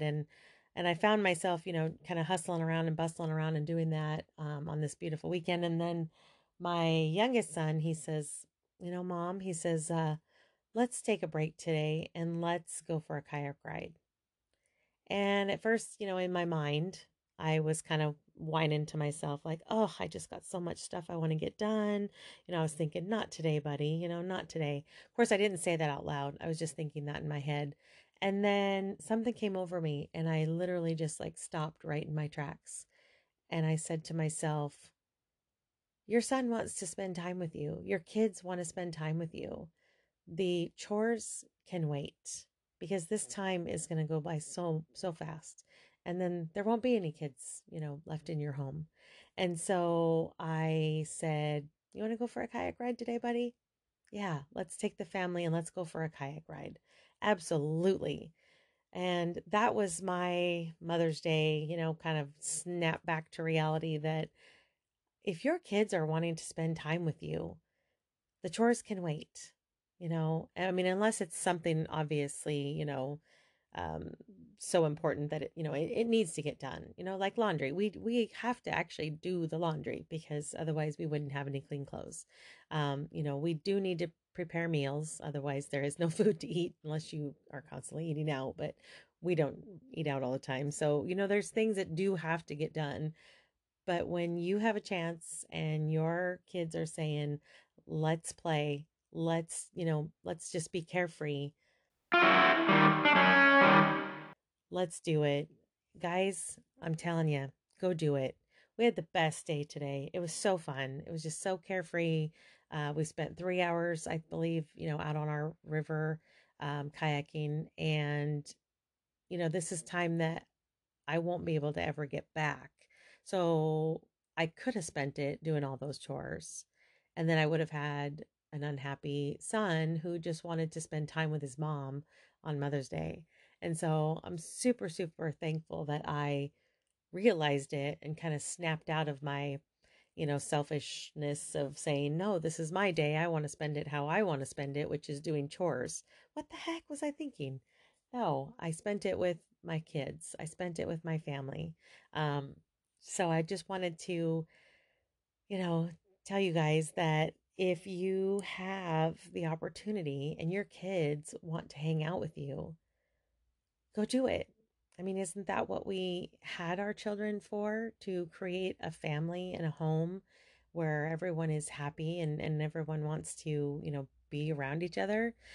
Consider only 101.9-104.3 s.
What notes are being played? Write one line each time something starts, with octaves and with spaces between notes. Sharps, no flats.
F4
F#2 E4 F#4
D#3 G3
D4
F#2 C#4
D#3 G3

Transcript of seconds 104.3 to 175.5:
let's do it. Guys, I'm telling you, go do it. We had the best day today. It was so fun. It was just so carefree. Uh, we spent three hours, I believe, you know, out on our river um, kayaking. And, you know, this is time that I won't be able to ever get back. So I could have spent it doing all those chores. And then I would have had an unhappy son who just wanted to spend time with his mom on Mother's Day. And so I'm super, super thankful that I realized it and kind of snapped out of my, you know, selfishness of saying, no, this is my day. I want to spend it how I want to spend it, which is doing chores. What the heck was I thinking? No, I spent it with my kids. I spent it with my family. Um, so I just wanted to, you know, tell you guys that if you have the opportunity and your kids want to hang out with you, go do it. I mean, isn't that what we had our children for? To create a family and a home where everyone is happy and, and everyone wants to, you know, be around each other.